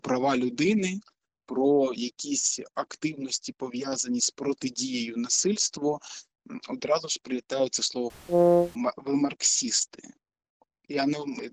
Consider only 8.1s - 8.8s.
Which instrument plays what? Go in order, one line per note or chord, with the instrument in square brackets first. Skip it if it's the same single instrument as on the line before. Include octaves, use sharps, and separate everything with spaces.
[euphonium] F3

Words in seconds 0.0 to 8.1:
права людини, про якісь активності пов'язані з протидією насильству, одразу ж прилітає це слово